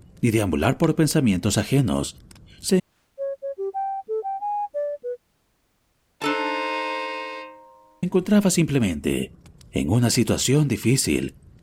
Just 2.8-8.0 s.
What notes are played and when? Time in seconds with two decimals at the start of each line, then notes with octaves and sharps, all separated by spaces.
3.19 C#5
3.42 C#5
3.58 G4
3.74 G5
4.08 A4
4.24 G5
4.41 G#5
4.74 D5
5.03 B4
6.22 D4 D#4 A4 C5 A5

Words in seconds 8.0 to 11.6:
encontraba simplemente en una situación difícil,